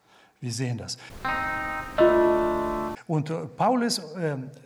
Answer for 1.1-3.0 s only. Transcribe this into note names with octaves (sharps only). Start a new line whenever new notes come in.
C4 D#4
D3 A3 F4 D#5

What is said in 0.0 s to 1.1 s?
Wir sehen das.